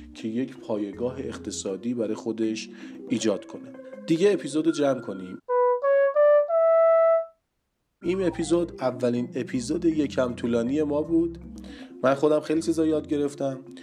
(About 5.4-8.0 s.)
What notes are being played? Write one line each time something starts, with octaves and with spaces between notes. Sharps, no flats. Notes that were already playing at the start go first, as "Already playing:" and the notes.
B4
C#5
D5
E5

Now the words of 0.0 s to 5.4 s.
که یک پایگاه اقتصادی برای خودش ایجاد کنه. دیگه اپیزود جمع کنیم.